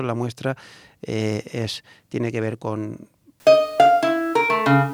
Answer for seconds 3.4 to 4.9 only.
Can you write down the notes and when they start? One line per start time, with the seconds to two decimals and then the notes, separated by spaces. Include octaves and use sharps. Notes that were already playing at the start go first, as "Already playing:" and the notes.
3.47 D#5
3.80 F5
4.03 E4
4.35 A#4
4.50 A3
4.66 C#3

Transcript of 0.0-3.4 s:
La muestra eh, es, tiene que ver con